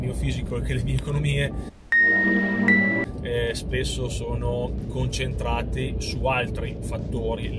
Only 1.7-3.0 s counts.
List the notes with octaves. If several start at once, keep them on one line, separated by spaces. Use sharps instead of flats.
G#2 G3 A#3 E4 A#6
A#2 G3 C#4 E4 B6